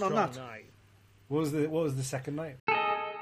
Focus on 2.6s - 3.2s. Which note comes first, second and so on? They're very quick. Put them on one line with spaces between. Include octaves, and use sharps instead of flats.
A4 G#4 D#5